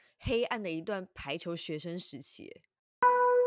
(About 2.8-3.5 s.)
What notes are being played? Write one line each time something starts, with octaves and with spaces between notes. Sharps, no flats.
B4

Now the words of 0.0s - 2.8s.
黑暗的一段排球学生时期。